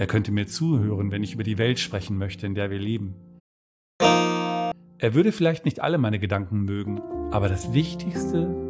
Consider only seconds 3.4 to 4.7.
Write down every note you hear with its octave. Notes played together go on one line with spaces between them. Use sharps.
F3 A#3 D#4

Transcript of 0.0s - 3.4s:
Er könnte mir zuhören, wenn ich über die Welt sprechen möchte, in der wir leben.